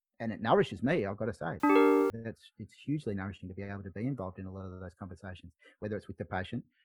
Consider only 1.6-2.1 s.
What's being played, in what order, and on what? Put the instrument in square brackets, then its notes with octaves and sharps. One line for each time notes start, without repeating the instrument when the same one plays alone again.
[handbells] D4
G4
A#4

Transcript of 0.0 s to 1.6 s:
And it nourishes me, I've got to say.